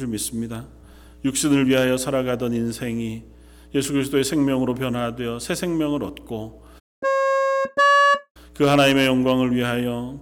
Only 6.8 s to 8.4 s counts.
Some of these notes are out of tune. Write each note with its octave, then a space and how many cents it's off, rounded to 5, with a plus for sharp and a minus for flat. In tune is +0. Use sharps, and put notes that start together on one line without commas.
C#5 -40
C#5 +45